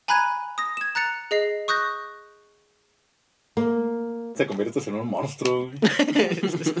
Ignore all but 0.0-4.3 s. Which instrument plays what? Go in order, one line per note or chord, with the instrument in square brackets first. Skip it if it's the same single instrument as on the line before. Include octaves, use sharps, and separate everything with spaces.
[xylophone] G#5 A#5 B5 F#6 G#6 D#7
D#6 A#6
G#6 E7
A#5 F#6 A6 C#7 F7
G#4 D#5 C7
C#6 D#6 F#6 G6 A#6
[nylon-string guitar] A#3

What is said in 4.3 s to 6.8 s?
te conviertes en un monstruo, güey.